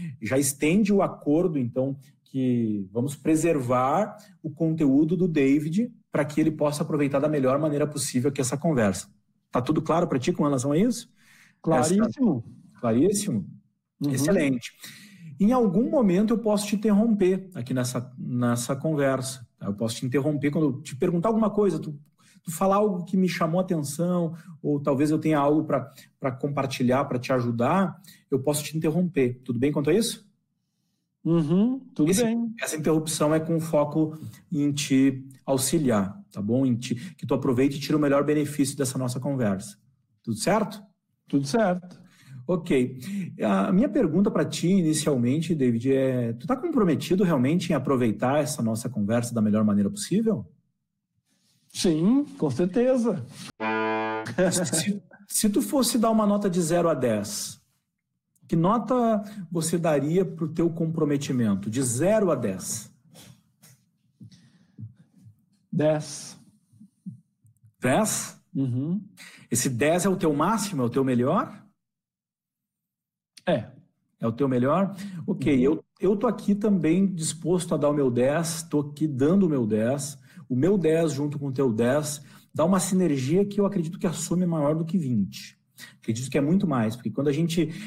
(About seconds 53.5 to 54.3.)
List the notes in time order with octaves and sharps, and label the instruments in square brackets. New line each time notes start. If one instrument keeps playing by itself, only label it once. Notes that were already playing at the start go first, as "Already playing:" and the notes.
[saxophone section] A2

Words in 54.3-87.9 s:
se, se tu fosse dar uma nota de 0 a 10, que nota você daria para o teu comprometimento? De 0 a 10? 10. 10? Uhum. Esse 10 é o teu máximo, é o teu melhor? É. É o teu melhor? Ok, uhum. eu, eu tô aqui também disposto a dar o meu 10, tô aqui dando o meu 10. O meu 10 junto com o teu 10 dá uma sinergia que eu acredito que a soma é maior do que 20. Acredito que é muito mais, porque quando a gente